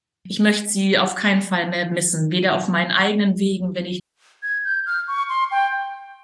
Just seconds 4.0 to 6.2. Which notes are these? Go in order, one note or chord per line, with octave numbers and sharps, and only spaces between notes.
G#6
G6
F6
C#6
C6
G5